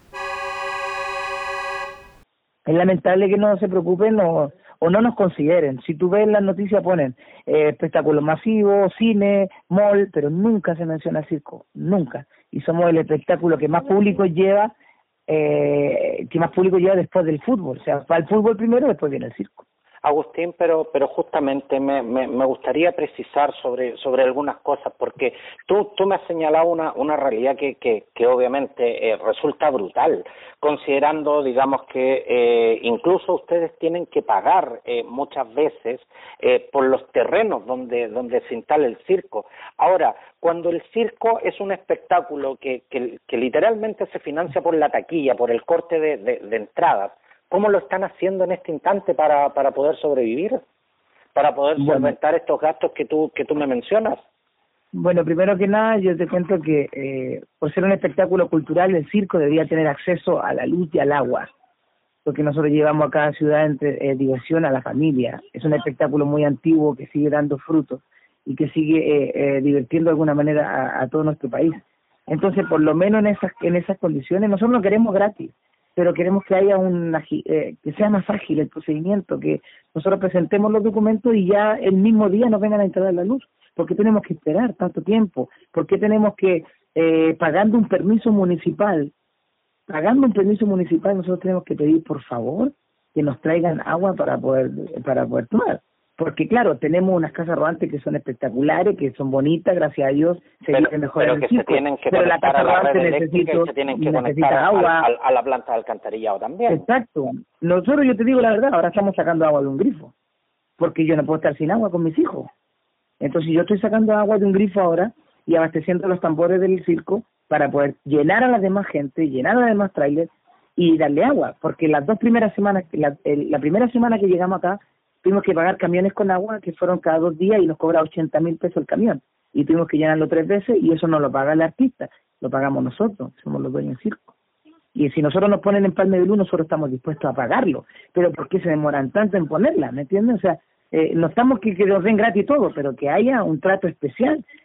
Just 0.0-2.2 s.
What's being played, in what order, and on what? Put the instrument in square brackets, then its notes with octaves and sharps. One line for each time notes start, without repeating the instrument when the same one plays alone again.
[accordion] G4 C#5 G#5 B5